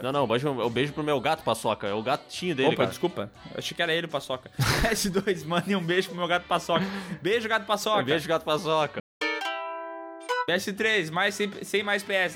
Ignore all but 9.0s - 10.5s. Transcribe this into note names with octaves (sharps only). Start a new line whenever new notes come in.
D#4 A4 A#4 D5
E4 G4
B4 B5 E6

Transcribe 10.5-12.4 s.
PS3, mais sem, sem mais PS.